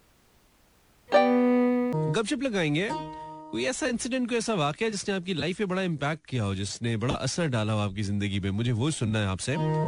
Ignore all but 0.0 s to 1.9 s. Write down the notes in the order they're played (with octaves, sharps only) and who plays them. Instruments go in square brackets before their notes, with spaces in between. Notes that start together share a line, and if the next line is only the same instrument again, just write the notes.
[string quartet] B3 [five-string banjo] G4 D5 G5